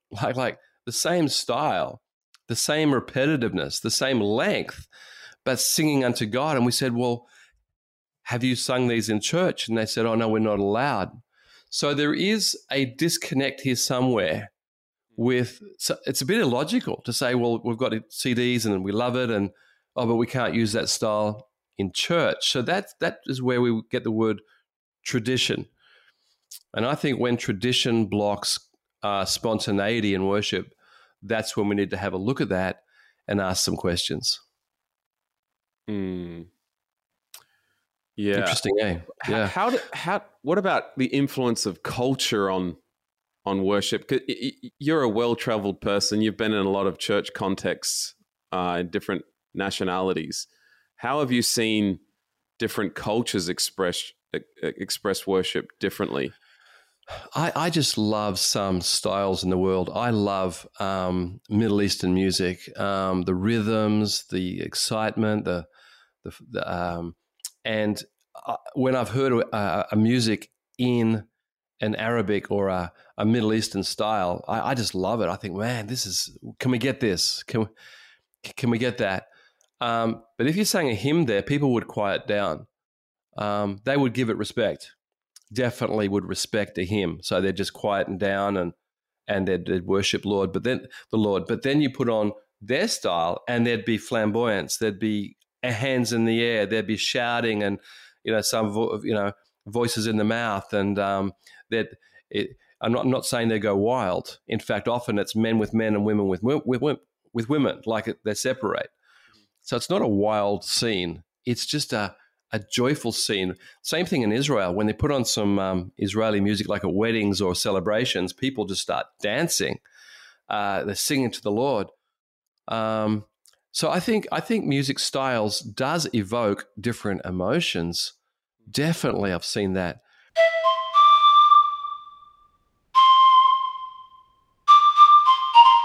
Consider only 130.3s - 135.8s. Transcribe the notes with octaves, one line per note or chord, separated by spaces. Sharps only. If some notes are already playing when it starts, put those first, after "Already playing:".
E5
C6
D6
C6
D6
D6
C6
A#5
C6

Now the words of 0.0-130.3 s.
Like like the same style, the same repetitiveness, the same length, but singing unto God. And we said, well, have you sung these in church? And they said, oh no, we're not allowed. So there is a disconnect here somewhere with so it's a bit illogical to say, well, we've got CDs and we love it, and oh, but we can't use that style in church. So that that is where we get the word tradition. And I think when tradition blocks uh, spontaneity in worship, that's when we need to have a look at that and ask some questions. Hmm. Yeah. Interesting, eh? Yeah. How, how, do, how, what about the influence of culture on on worship? You're a well traveled person. You've been in a lot of church contexts uh, in different nationalities. How have you seen different cultures express express worship differently? I, I, just love some styles in the world. I love um, Middle Eastern music, um, the rhythms, the excitement, the, the, the um, and uh, when I've heard a, a, music in an Arabic or a, a Middle Eastern style, I, I, just love it. I think, man, this is. Can we get this? Can can we get that? Um, but if you sang a hymn there, people would quiet down. Um, they would give it respect. Definitely would respect a hymn, so they'd just quieten down and and they'd, they'd worship Lord. But then the Lord. But then you put on their style, and there'd be flamboyance. There'd be hands in the air. There'd be shouting, and you know some you know voices in the mouth, and um, that it, I'm not, I'm not saying they go wild. In fact, often it's men with men and women with with, with women, like they separate. So it's not a wild scene. It's just a a joyful scene. Same thing in Israel when they put on some um, Israeli music, like at weddings or celebrations. People just start dancing. Uh, they're singing to the Lord. Um, so I think I think music styles does evoke different emotions. Definitely, I've seen that.